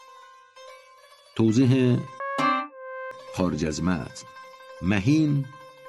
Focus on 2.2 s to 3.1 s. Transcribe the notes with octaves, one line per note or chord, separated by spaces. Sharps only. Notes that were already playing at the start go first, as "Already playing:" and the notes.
Already playing: C#5
C4 D4
C5